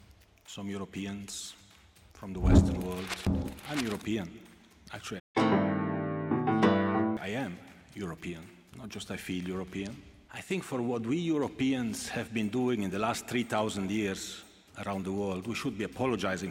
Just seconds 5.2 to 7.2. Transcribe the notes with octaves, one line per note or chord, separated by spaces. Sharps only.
A2 D#3 A3 C4 E4 A4
G2
B2
A2
G2 A3 E4 G4 B4
A2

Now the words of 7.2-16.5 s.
I am European. Not just I feel European. I think for what we Europeans have been doing in the last 3,000 years around the world, we should be apologizing